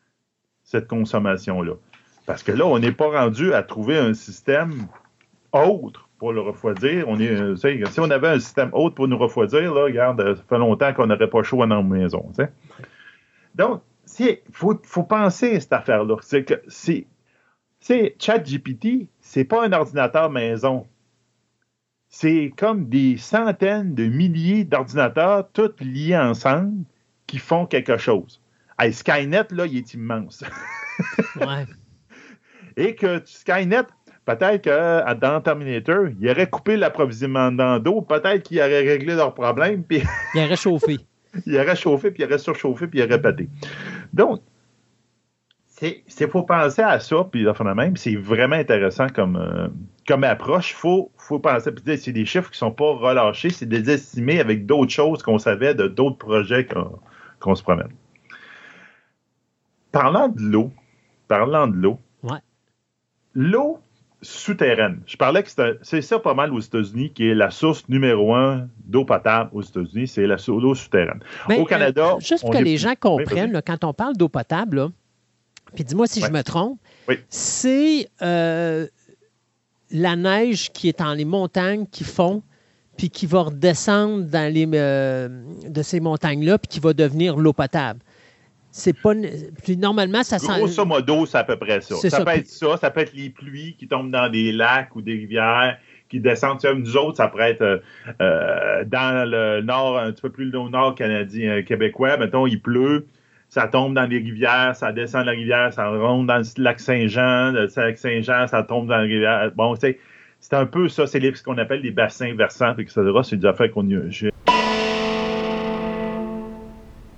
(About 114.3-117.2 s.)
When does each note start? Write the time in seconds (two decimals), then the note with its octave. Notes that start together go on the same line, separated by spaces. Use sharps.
114.48 F3 A3 B3 B5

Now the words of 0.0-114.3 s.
cette consommation-là. Parce que là, on n'est pas rendu à trouver un système autre pour le refroidir. On est, euh, si on avait un système autre pour nous refroidir, là, regarde, ça fait longtemps qu'on n'aurait pas chaud dans nos maisons. Donc, il faut, faut penser à cette affaire-là. C'est que c'est. c'est ChatGPT, c'est pas un ordinateur maison. C'est comme des centaines de milliers d'ordinateurs, tous liés ensemble, qui font quelque chose. Hey, Skynet, là, il est immense. Ouais. Et que Skynet, peut-être que euh, dans Terminator, il aurait coupé l'approvisionnement d'eau, peut-être qu'il aurait réglé leurs problèmes, puis Il a réchauffé. il aurait chauffé, puis il aurait surchauffé, puis il aurait pété. Donc, c'est faut penser à ça, puis la fin de même, c'est vraiment intéressant comme, euh, comme approche. Il faut, faut penser, puis c'est des chiffres qui sont pas relâchés, c'est des estimés avec d'autres choses qu'on savait de d'autres projets qu'on se promène. Parlant de l'eau, parlant de l'eau, Ouais. l'eau souterraine. Je parlais que c'est ça pas mal aux États-Unis qui est la source numéro un d'eau potable aux États-Unis, c'est la l'eau souterraine. Ben, Au Canada, euh, juste pour on que les gens comprennent, là, quand on parle d'eau potable, là, puis dis-moi si Ouais. je me trompe, Oui. c'est euh, la neige qui est dans les montagnes qui fond, puis qui va redescendre dans les, euh, de ces montagnes-là, puis qui va devenir l'eau potable. C'est pas. Puis normalement, ça sent. Grosso modo, c'est à peu près ça. Ça, ça. peut être ça, ça peut être les pluies qui tombent dans des lacs ou des rivières qui descendent. Tu sais, nous autres, ça pourrait être euh, euh, dans le nord, un petit peu plus au nord canadien, euh, québécois. Mettons, il pleut, ça tombe dans les rivières, ça descend de la rivière, ça rentre dans le lac Saint-Jean, le lac Saint-Jean, ça tombe dans la rivière. Bon, tu sais, c'est un peu ça, c'est ce qu'on appelle les bassins versants, etc. C'est des affaires qu'on